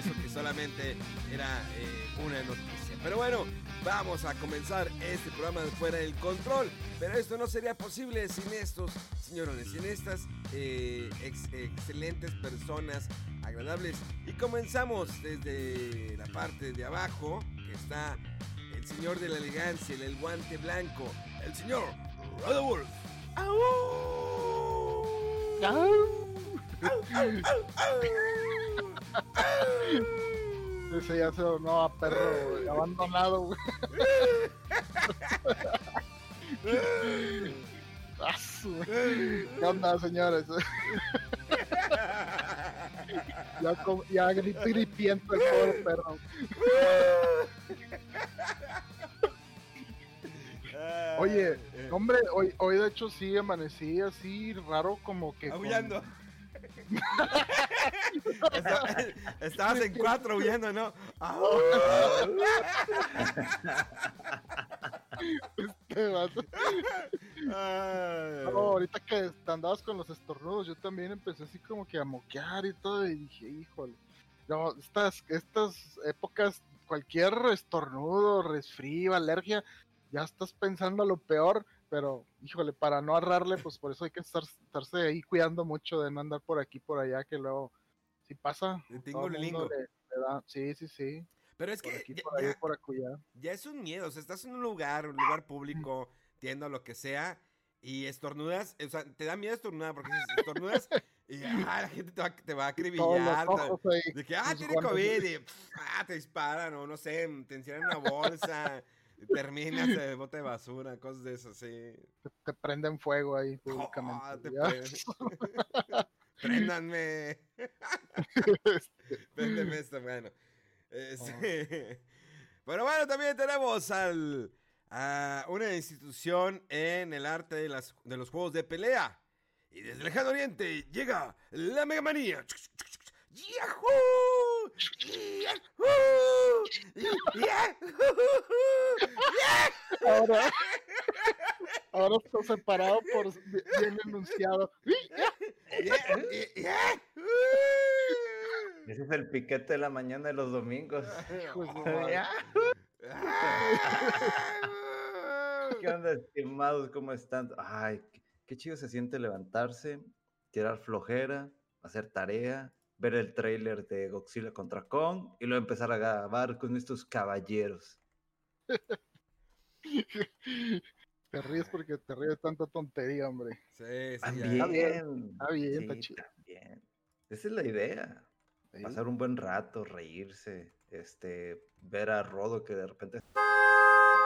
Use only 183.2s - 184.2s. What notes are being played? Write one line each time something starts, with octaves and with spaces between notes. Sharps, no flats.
G#4 C5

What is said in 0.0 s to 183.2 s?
eso que solamente era eh, una noticia. Pero bueno, vamos a comenzar este programa de Fuera del Control. Pero esto no sería posible sin estos señorones, sin estas eh, ex- excelentes personas agradables. Y comenzamos desde la parte de abajo, que está el señor de la elegancia, el, el guante blanco, el señor Rodolfo. Ese ya se donó a perro abandonado, güey. Ah, ¿Qué onda, señores? ya, ya gripiento el pobre perro. Oye, hombre, hoy, hoy de hecho sí amanecí así raro como que... con- Aullando. Está- Estabas en cuatro huyendo, ¿no? Te vas- No, ahorita que andabas con los estornudos, yo también empecé así como que a moquear y todo, y dije, híjole. No, estas, estas épocas, cualquier estornudo, resfrío, alergia, ya estás pensando lo peor, pero híjole, para no agarrarle, pues por eso hay que estar, estarse ahí cuidando mucho de no andar por aquí, por allá, que luego, si pasa, todo el mundo le- le da- sí, sí, sí, Pero es por que aquí, ya, por allá, ya- por acullá. ya es un miedo. O sea, estás en un lugar, un lugar público, tienda, lo que sea, y estornudas. O sea, te da miedo estornudar porque dices, estornudas y ah, la gente te va, te va a acribillar. ahí, De que, ah, tiene. COVID y pff, ah, te disparan o no sé, te encierran en una bolsa, terminas de bote de basura, cosas de esas, sí. te, te prenden fuego ahí Ah, públicamente. te ya. pre- Préndanme. Préndeme esto, bueno. Este, Pero bueno, también tenemos al, a una institución en el arte de, las, de los juegos de pelea. Y desde el lejano oriente llega la Mega Manía. ¡Yahoo! ¡Yahoo! ¡Yahoo! Ahora, ahora está separado por bien enunciado. Ese es el piquete de la mañana de los domingos. Su madre. ¿Qué onda, estimados? ¿Cómo están? Ay, qué chido se siente levantarse, tirar flojera, hacer tarea, ver el tráiler de Godzilla contra Kong y luego empezar a grabar con estos caballeros. Te ríes porque te ríes de tanta tontería, hombre. Sí, sí. También. Está bien, está Sí, chido. también. Esa es la idea. Sí. Pasar un buen rato, reírse, este, ver a Rodo que de repente